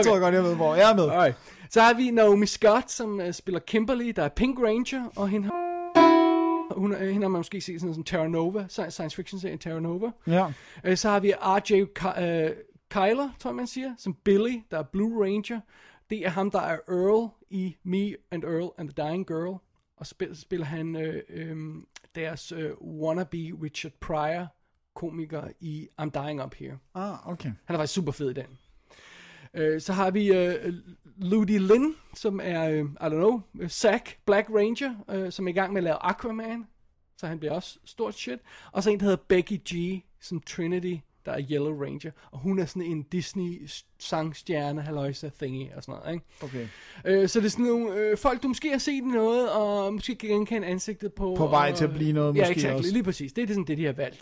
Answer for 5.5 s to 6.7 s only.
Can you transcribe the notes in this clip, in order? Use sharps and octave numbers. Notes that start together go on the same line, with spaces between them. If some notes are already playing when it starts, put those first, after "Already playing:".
Already playing: F4
E4 F#4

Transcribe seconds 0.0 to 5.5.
tror godt, jeg ved, hvor jeg er med. Alright. Så har vi Naomi Scott, som uh, spiller Kimberly, der er Pink Ranger, og hende,